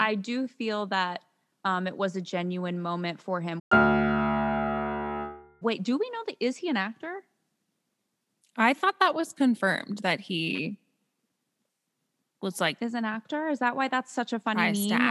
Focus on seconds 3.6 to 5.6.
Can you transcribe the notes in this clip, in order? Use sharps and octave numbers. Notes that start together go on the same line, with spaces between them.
D2 F6